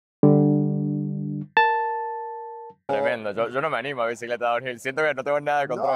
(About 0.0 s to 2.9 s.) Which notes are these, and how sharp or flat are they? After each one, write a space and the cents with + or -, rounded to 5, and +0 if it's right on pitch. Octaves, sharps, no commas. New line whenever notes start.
D3 +0 G3 +0 D4 +15
A#4 +0 A5 +0